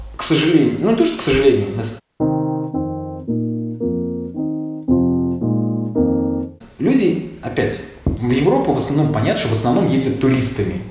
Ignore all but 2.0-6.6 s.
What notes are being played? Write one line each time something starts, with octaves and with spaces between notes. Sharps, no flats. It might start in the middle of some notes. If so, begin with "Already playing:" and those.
C3 D#3 C4 D#4
F2 D#3 C4
A#2 A#3 D#4
F2 F3 A#3
D#3 C4 D#4
F2 C3 F3
A#2 G#3 D#4
F2 D#3 A#3 D#4